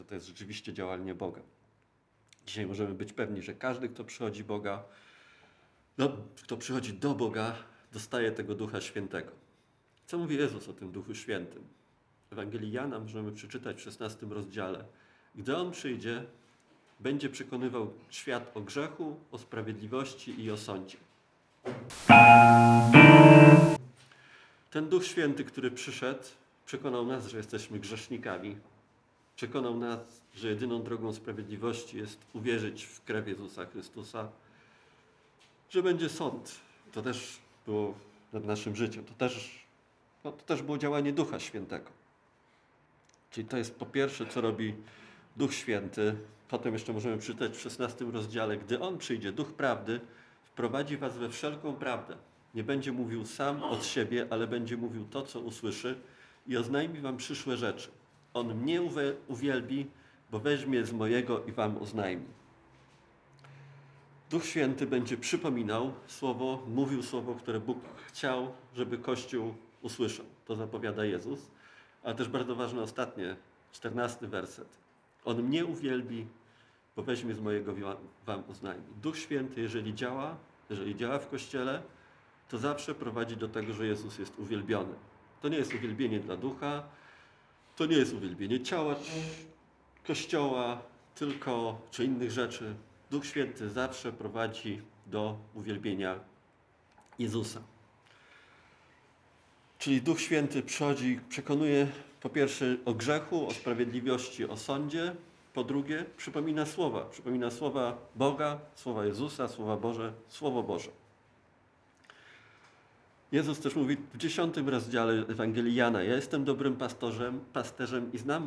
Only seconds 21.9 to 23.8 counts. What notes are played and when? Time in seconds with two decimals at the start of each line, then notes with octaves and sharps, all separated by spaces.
22.10 A#2 F5 G#5
22.94 D3 E3 D4 D#4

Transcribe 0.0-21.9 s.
to jest rzeczywiście działanie Boga. Dzisiaj możemy być pewni, że każdy, kto przychodzi Boga, no, kto przychodzi do Boga, dostaje tego Ducha Świętego. Co mówi Jezus o tym Duchu Świętym? W Ewangelii Jana możemy przeczytać w 16 rozdziale. Gdy On przyjdzie, będzie przekonywał świat o grzechu, o sprawiedliwości i o sądzie.